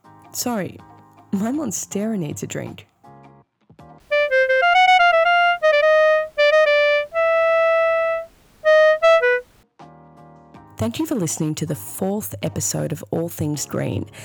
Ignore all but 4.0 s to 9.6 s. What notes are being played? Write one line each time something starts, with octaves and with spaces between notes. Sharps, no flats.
D5
C5
C5
F5
F#5
F#5
F5
E5
F5
D#5
D5
D#5
D5
D#5
D5
E5
D#5
E5
B4